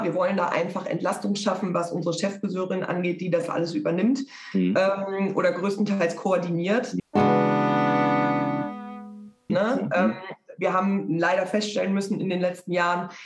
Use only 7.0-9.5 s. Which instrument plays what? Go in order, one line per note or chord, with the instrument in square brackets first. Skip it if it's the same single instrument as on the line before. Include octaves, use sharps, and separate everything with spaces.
[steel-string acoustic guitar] C#3 E3 F#4 [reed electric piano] G#3 [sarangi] B3 [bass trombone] D4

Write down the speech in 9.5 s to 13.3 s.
Ne? Mhm. Ähm, wir haben leider feststellen müssen in den letzten Jahren,